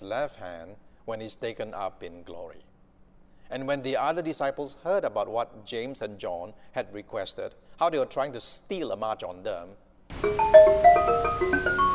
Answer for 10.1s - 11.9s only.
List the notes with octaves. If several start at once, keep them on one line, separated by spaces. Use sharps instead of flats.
G#4
A5
D#5
G4
F5
A4
A#4
A4
F#4
C#4
C5
C#6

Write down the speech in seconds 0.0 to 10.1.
left hand when he's taken up in glory. And when the other disciples heard about what James and John had requested, how they were trying to steal a march on them,